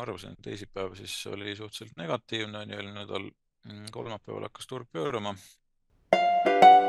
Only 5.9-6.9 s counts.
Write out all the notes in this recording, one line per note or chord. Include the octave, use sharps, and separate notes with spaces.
F5
D4 G4 B4 F5
F#5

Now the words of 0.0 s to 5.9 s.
arvasin, teisipäev siis oli suhteliselt negatiivne, on ju, eelmine nädal mm, kolmapäeval hakkas turg pöörama